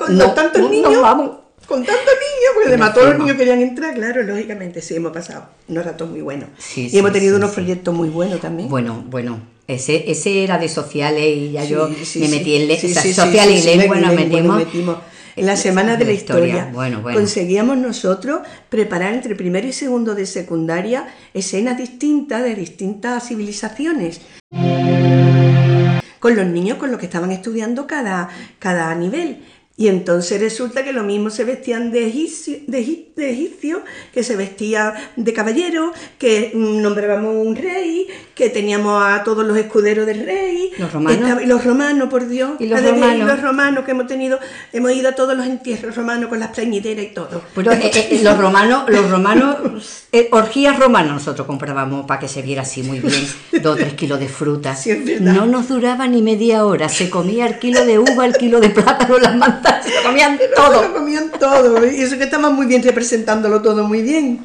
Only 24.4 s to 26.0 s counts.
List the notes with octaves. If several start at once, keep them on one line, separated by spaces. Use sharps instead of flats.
C3 F3 F4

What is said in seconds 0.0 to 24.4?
no, tantos niños, vamos. Con tantos niños, porque además todos los niños querían entrar, claro, lógicamente, sí, hemos pasado unos ratos muy buenos. Sí, y sí, hemos tenido sí, unos proyectos muy buenos también. Bueno, bueno. Ese, ese era de sociales y ya yo me metí en le- sociales y lengua, nos metimos. En la semana de la historia, Bueno, bueno. conseguíamos nosotros preparar entre primero y segundo de secundaria escenas distintas de distintas civilizaciones,